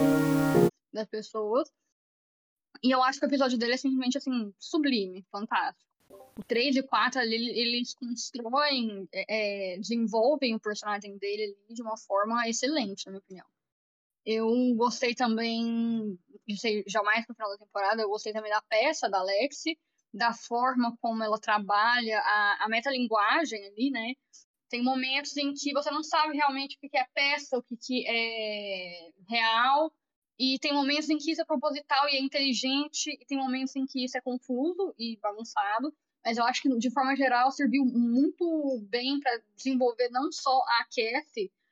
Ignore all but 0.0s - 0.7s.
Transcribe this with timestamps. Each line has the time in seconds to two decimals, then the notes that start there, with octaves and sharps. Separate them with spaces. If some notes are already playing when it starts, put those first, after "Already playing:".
Already playing: D#3 C#4 A#4 D#5
0.54 C#3 F3 A#3 F4